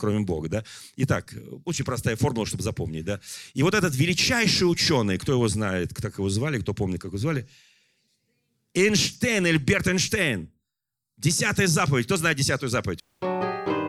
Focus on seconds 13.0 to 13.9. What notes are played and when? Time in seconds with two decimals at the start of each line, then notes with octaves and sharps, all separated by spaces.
13.22 F#3 D4
13.41 G4 G#4 D#5
13.66 G2 D#3 B4 C5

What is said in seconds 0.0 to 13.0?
кроме Бога, да? Итак, очень простая формула, чтобы запомнить, да? И вот этот величайший ученый, кто его знает, как его звали, кто помнит, как его звали– Эйнштейн, Эльберт Эйнштейн. Десятая заповедь. Кто знает десятую заповедь?